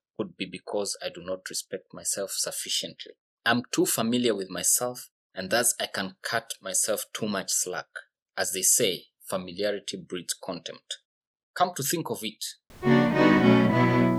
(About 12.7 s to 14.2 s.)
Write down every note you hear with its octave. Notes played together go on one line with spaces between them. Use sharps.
C#3 F3 A#3 D4 F#4
D3 G3 B3 D#4 F#4
B2 F#3 A3 C#4
B2 F#3 B3 E4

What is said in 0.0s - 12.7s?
could be because I do not respect myself sufficiently. I'm too familiar with myself, and thus I can cut myself too much slack. As they say, familiarity breeds contempt. Come to think of it,